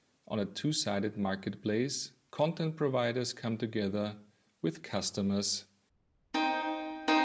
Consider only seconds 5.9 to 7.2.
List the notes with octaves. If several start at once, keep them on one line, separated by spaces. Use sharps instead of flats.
D#4 C5 G5
D#4 C5 G5